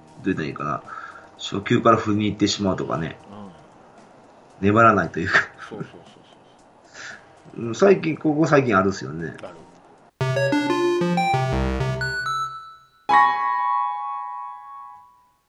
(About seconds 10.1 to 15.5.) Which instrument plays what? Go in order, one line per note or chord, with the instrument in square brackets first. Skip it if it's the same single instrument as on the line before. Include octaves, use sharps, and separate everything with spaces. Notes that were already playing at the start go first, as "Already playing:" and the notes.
[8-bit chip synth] C3
C#5
D4
F4
F3
G5
C3
C2
C3
F#6
E6
[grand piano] G#5 B5 C#6 A#6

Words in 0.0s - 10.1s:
どう言ったらいいかな。初球から振りに行ってしまうとかね、うん、うん粘らないというか、そうそうそううん最近、ここ最近あるっすよね。